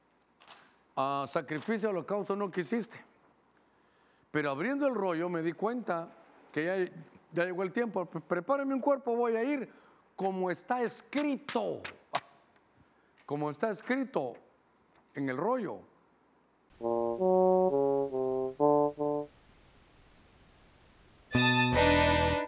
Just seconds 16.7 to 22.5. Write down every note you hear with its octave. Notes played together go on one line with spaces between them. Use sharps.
A#2
F#3
C#3
C3
D3
D3
B2 A5 D#6 A6
E1 D4 D#4 B4